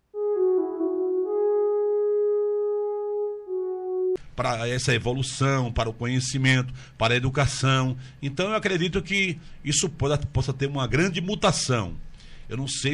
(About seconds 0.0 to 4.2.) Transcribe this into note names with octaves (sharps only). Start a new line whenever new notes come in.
G#4
F#4
E4
F#4
G#4
F#4